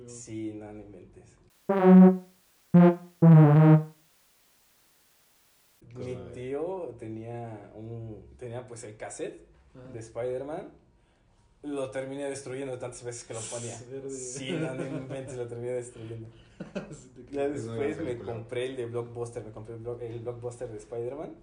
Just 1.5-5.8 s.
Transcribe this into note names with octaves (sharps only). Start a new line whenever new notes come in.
G3
F#3
F3
E3
D#3
D3
D#3